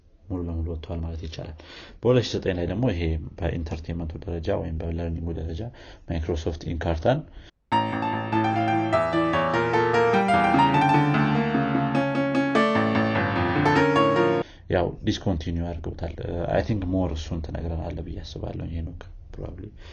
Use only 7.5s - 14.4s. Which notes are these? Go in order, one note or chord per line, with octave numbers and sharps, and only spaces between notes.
A1 A#5
A1
A5
A1
A2 A5
G5
A2 F5
E3 G5
E2 E5
E3 D5
E2 C#5
A#2 A#4
A#2 A4
A#3 A#4
G3 G5
F5
E2
G5
C#3 A#5
D3 A5
G5
D3 A5
D2
A#3
C#3
C#3
C#4
C#4
C#4
A3 D5
A1
A1
G1
F2
D3
A4
C#4 A#4
A2 C#5
F3 A#4